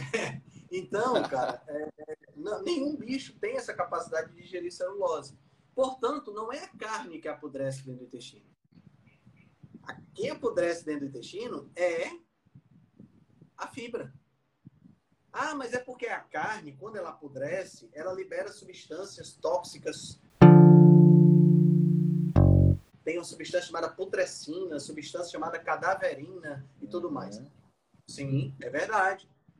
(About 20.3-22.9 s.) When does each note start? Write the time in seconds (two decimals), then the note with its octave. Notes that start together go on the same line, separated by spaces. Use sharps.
20.42 D3 F3
22.36 F#1